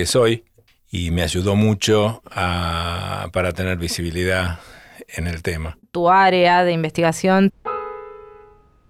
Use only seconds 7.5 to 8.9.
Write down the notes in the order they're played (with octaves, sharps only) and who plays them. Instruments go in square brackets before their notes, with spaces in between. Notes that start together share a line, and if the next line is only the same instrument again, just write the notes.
[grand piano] G#4 A4 B4 G#5 D#6 E6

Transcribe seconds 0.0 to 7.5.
soy y me ayudó mucho para tener visibilidad en el tema. Tu área de investigación